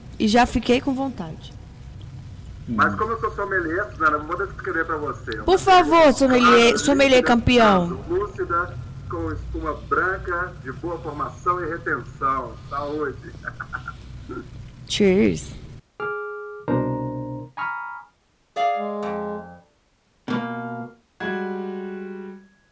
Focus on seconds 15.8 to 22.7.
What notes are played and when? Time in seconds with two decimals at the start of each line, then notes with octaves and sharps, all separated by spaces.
16.00 G#4 D6 F6
16.68 C2 B2 D4 A#4 C5 A#5
17.57 G#5 A#5 B5 C#6 D#6 F6
18.56 G#4 D5 F5
18.76 G#3
19.03 F2
20.28 B2 A#3
21.20 G3 G#3 F#4 G#6